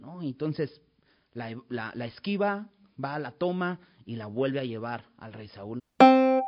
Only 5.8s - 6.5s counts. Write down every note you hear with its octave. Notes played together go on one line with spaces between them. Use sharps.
C4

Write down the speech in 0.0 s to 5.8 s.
¿no? entonces la, esquiva, va a la toma y la vuelve a llevar al rey Saúl.